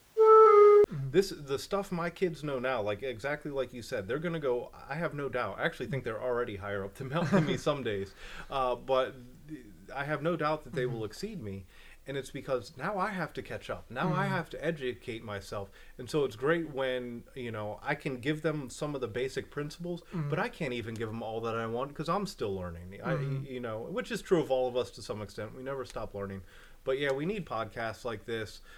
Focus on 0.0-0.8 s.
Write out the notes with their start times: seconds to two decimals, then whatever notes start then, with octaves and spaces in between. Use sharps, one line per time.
0.18 A4
0.46 G#4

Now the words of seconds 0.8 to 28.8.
Mm-hmm. This the stuff my kids know now, like exactly like you said, they're gonna go. I have no doubt. I actually think they're already higher up the mountain than me some days, uh, but I have no doubt that they mm-hmm. will exceed me. And it's because now I have to catch up. Now I mm-hmm. have to educate myself, and so it's great when you know I can give them some of the basic principles, but I can't even give them all that I want because I'm still learning. I, you know, which is true of all of us to some extent. We never stop learning. But yeah, we need podcasts like this